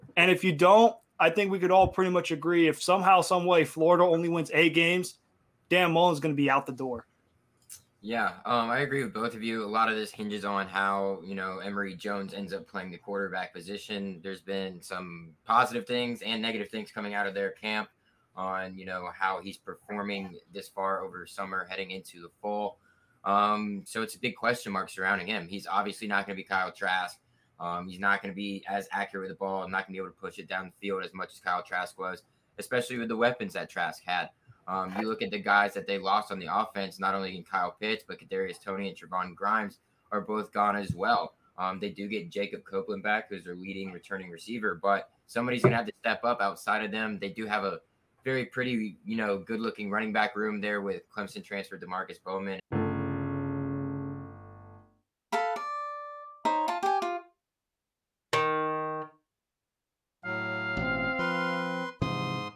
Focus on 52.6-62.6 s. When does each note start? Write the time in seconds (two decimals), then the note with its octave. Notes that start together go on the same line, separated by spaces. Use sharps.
52.72 G1 C#3 A3
55.32 A4 B4 F5 B5
55.56 D5
56.45 D#4 C5 C#5 B5
56.68 F4 A5
56.83 G4 G#5
57.02 F4
58.33 D#3
60.25 A2 F#3 F5
60.77 A1 B2 C4
61.19 F3 B4 C6
62.02 G#2 C3 E3 F3 C6 D#6